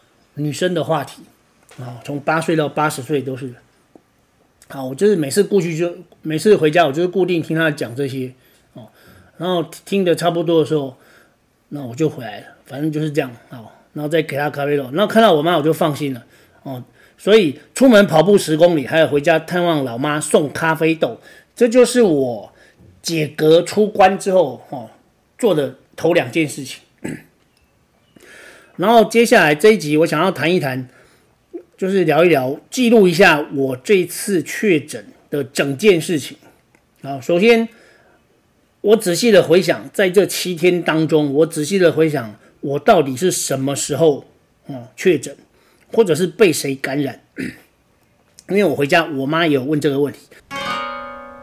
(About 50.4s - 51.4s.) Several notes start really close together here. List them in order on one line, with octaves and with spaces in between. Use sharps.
C#4 C5 D5 B3 A#4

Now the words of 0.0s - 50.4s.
女生的话题，啊，从八岁到八十岁都是。好，我就是每次过去就每次回家，我就是固定听他讲这些哦，然后听的差不多的时候，那我就回来了，反正就是这样哦，然后再给他咖啡豆，然后看到我妈我就放心了哦，所以出门跑步十公里，还有回家探望老妈送咖啡豆，这就是我解隔出关之后哦做的头两件事情。然后接下来这一集我想要谈一谈。就是聊一聊，记录一下我这次确诊的整件事情。啊，首先我仔细的回想，在这七天当中，我仔细的回想，我到底是什么时候啊确诊，或者是被谁感染？因为我回家，我妈也有问这个问题，